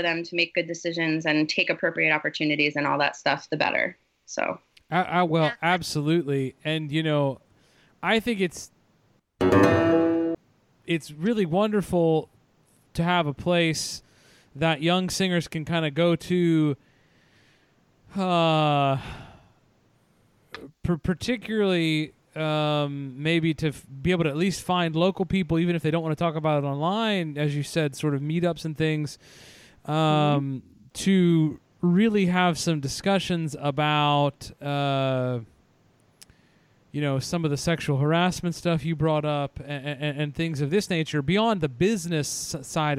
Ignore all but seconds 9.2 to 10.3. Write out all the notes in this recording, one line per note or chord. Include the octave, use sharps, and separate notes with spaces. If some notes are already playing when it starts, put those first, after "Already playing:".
F#2
G2
E3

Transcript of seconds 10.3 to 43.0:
it's really wonderful to have a place that young singers can kind of go to. Uh, per- particularly um, maybe to f- be able to at least find local people, even if they don't want to talk about it online, as you said, sort of meetups and things, um, to really have some discussions about, uh, you know, some of the sexual harassment stuff you brought up and, and, and things of this nature beyond the business side